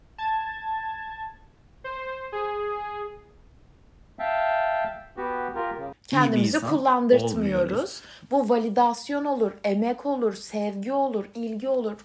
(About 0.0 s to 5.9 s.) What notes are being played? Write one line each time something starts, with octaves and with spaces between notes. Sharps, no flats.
A5 G#6
C5
G#4
E5 F5 G5 A5
B3 F#4 G4
F4 G4 A#4
C#3